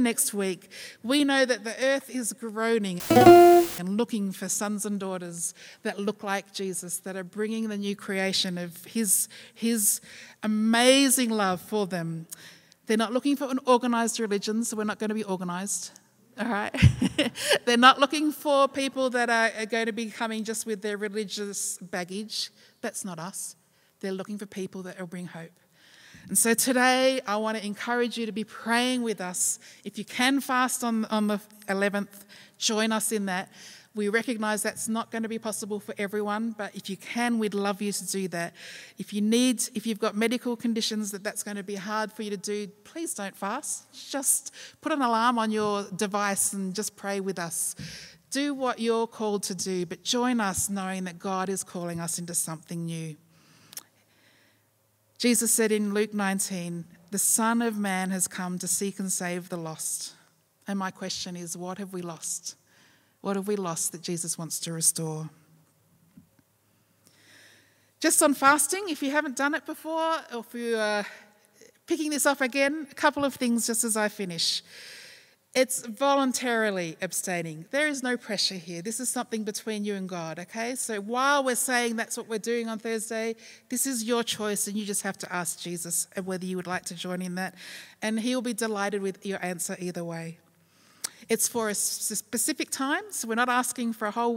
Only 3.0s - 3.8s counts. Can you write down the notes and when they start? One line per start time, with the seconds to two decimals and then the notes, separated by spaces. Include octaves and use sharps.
3.10 E4
3.16 B3
3.21 F#4
3.26 F4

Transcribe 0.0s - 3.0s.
next week, we know that the earth is groaning